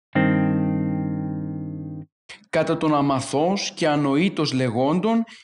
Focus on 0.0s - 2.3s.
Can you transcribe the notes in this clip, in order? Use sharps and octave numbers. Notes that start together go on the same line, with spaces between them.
G2 D#3 C4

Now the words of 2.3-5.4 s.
«Κατά τον αμαθός και ανοήτος λεγόντων